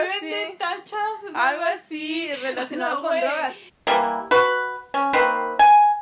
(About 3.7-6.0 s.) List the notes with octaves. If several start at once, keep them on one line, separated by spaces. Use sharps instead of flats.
E3 G3 A#3
F#4 B4
C#4
D#3 A#3 C4 B4
G#5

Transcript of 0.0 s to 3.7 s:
algo venden así tachas, algo así relacionado con drogas